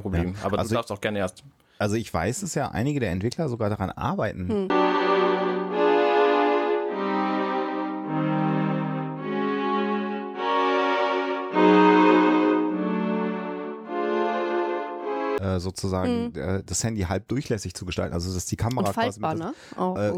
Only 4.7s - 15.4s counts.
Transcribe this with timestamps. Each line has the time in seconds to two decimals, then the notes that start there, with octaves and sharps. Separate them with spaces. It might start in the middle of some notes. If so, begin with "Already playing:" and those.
Already playing: F#3 B3 D4 G4
5.72 B3 D4 F4 G#4
6.88 G3 C4 D#4 G4
8.04 D#3 G3 C4
9.20 G#3 C#4 F#4
10.37 C#4 F#4 A#4 D5
11.53 F#3 B3 D#4 G#4 C5
12.69 F#3 A3 D4
13.84 A3 D4 F4 G#4 C5
15.01 C#4 E4 G#4 C5